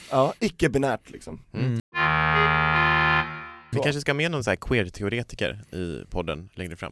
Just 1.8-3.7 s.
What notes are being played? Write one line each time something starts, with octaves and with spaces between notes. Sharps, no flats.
D#2 D#3 F4
G#4
F4